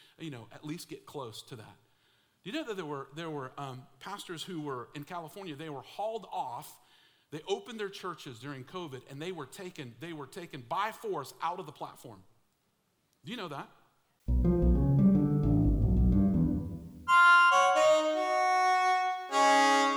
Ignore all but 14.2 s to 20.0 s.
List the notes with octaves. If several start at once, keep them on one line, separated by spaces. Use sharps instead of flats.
B1
F3
B1
C#3
G3
D3
A1
G#1
B1
B1
G2
E2
C6 F6
C#5 F#5
D#4 D#5
F#4
C#4 D#4 G#4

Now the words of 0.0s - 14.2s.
you know, at least get close to that. Do you know that there were, there were um, pastors who were in California, they were hauled off. They opened their churches during COVID and they were taken, they were taken by force out of the platform. Do you know that?